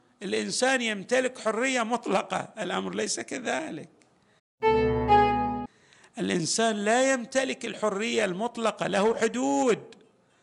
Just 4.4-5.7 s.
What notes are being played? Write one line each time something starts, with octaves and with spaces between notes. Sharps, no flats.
C#2 B2 A4
G#4